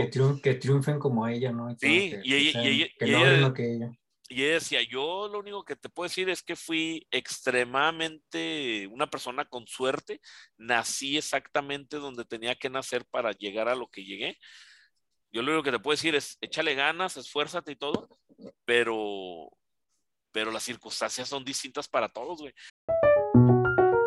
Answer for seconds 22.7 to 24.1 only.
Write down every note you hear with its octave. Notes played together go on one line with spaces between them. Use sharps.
E5
D5
G#4
B2
F#4
F6
F#4
A#4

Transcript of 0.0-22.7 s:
que, triun- que triunfen como ella, ¿no? Sí, que, y que ella- y sean- ella- que y logren ella- lo que ella. Y ella decía, yo lo único que te puedo decir es que fui extremadamente una persona con suerte. Nací exactamente donde tenía que nacer para llegar a lo que llegué. Yo lo único que te puedo decir es, échale ganas, esfuérzate y todo, pero, pero las circunstancias son distintas para todos, güey.